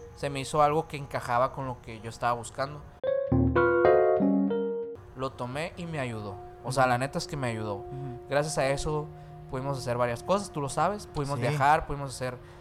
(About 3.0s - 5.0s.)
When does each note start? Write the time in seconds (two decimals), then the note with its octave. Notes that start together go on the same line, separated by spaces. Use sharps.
3.04 C5 C#5
3.32 D#2 A#2 C4
3.56 F4 B4 C#6 F6
3.85 F#4 A4 C5 D#5 F5
4.20 G3 C#4
4.50 A#4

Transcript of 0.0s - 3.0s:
se me hizo algo que encajaba con lo que yo estaba buscando.